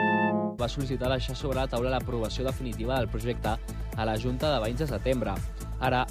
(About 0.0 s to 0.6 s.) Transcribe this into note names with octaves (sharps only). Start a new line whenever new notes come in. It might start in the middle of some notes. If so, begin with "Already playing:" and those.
Already playing: A2 F3 G#3 A5